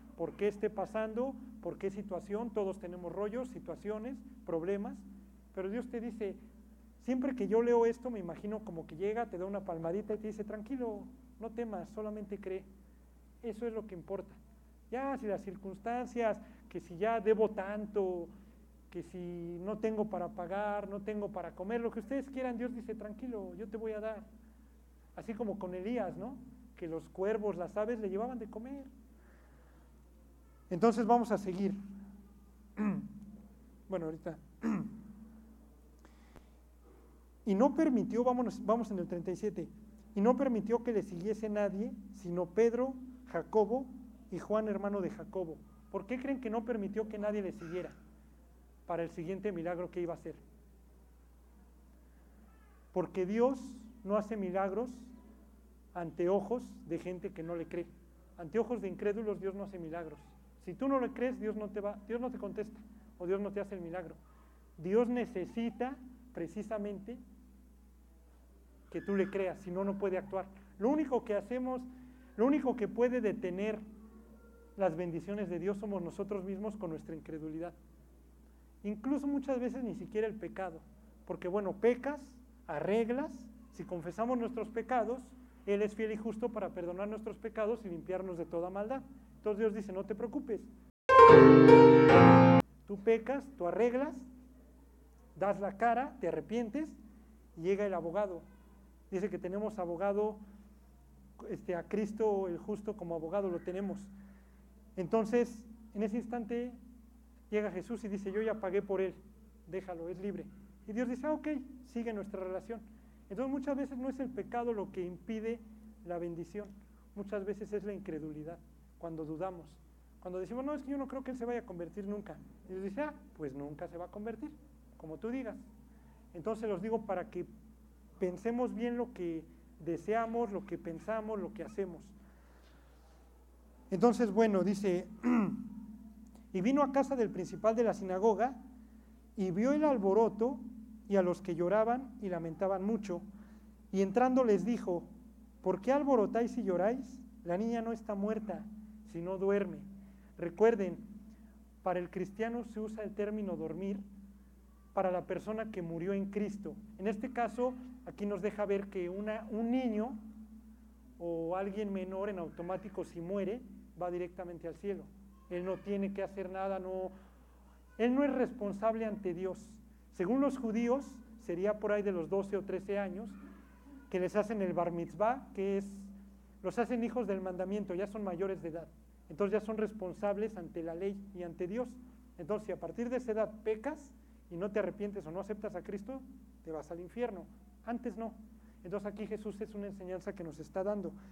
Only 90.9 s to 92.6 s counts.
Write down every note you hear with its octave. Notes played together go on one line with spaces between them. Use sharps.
C5
A#4
C3 D#3 A4
A#4
A#2 F3 C4